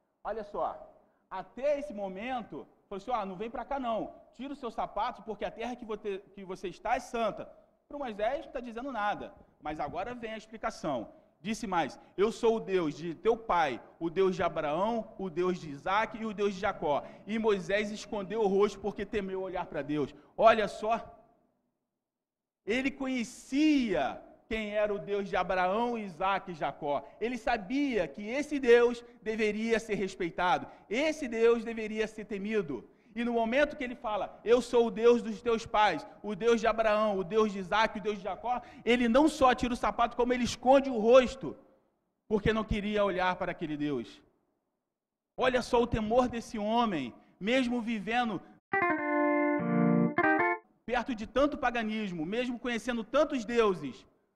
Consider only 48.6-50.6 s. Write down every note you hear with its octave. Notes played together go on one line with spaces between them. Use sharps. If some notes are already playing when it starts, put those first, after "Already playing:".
G4
F4
D#4
D4 F4
D3 F3 A#3
F4
D#4 G4
F4 A4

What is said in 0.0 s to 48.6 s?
Olha só, até esse momento, falou assim: ah, não vem para cá não, tira o seu sapato, porque a terra que você, que você está é santa. Para Moisés não está dizendo nada, mas agora vem a explicação. Disse mais: Eu sou o Deus de teu pai, o Deus de Abraão, o Deus de Isaac e o Deus de Jacó. E Moisés escondeu o rosto porque temeu olhar para Deus. Olha só. Ele conhecia quem era o Deus de Abraão, Isaac e Jacó. Ele sabia que esse Deus deveria ser respeitado, esse Deus deveria ser temido. E no momento que ele fala, eu sou o Deus dos teus pais, o Deus de Abraão, o Deus de Isaac, o Deus de Jacó, ele não só tira o sapato, como ele esconde o rosto, porque não queria olhar para aquele Deus. Olha só o temor desse homem, mesmo vivendo